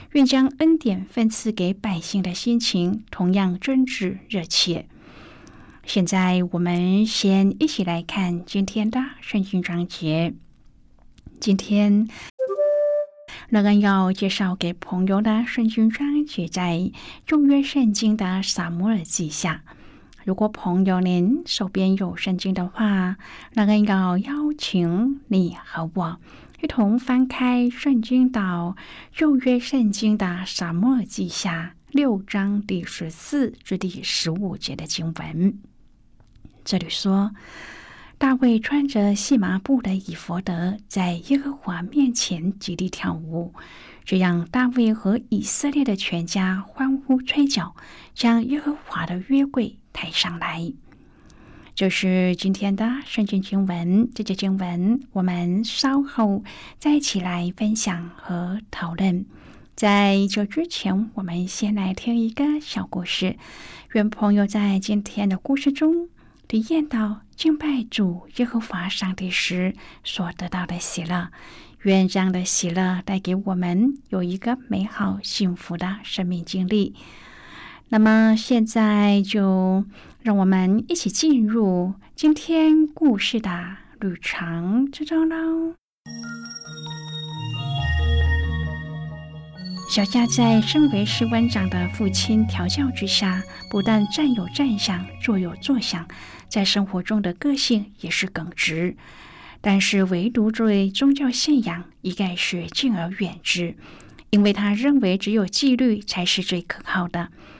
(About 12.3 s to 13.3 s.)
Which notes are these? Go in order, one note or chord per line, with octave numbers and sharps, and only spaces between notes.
C5
G4
D5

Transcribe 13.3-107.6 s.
乐恩要介绍给朋友的圣经章节在旧约圣经的撒母耳记下。如果朋友您手边有圣经的话，乐恩要邀请你和我一同翻开圣经到旧约圣经的撒母耳记下六章第十四至第十五节的经文。这里说。大卫穿着细麻布的以弗德，在耶和华面前极力跳舞。这样，大卫和以色列的全家欢呼吹角，将耶和华的约柜抬上来。这是今天的圣经经文。这节经文我们稍后再一起来分享和讨论。在这之前，我们先来听一个小故事。愿朋友在今天的故事中。体验到敬拜主耶和华上帝时所得到的喜乐，愿这样的喜乐带给我们有一个美好幸福的生命经历。那么，现在就让我们一起进入今天故事的旅程之中喽。小夏在身为士官长的父亲调教之下，不但站有站相，坐有坐相。在生活中的个性也是耿直，但是唯独对宗教信仰一概是敬而远之，因为他认为只有纪律才是最可靠的。